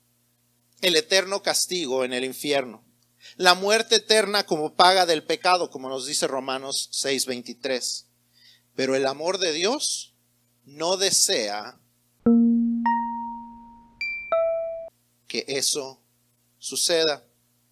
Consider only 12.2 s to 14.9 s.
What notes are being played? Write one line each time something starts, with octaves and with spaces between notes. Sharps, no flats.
A#3
A#5
D7
E5